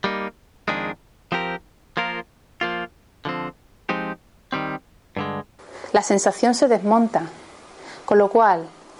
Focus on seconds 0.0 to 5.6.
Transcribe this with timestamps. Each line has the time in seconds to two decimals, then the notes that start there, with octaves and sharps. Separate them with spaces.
0.04 G3 A#3 D#4
0.68 F2 D#3 G#3 D4 G#4
1.32 F3 C4 G4 A#4
1.97 F3 A#3 F4 A#4
2.61 F3 A#3 F4
3.25 D3 F3 C4
3.89 F3 G#3 C4 D#4 G4
4.52 D#3 G3 C4
5.16 G2 D3 G#3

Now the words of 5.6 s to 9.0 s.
la sensación se desmonta. Con lo cual,